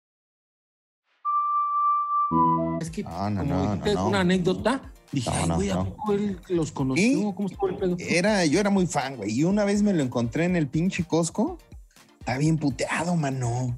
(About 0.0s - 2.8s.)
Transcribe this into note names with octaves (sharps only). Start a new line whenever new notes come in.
D6
E2 B5
E5